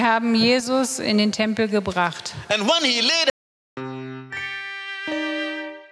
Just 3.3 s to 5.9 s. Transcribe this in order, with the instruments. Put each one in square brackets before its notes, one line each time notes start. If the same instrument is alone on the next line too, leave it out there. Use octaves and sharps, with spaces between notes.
[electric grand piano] C3
[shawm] G4 [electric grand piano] A6 C#7
[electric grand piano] D#4 D5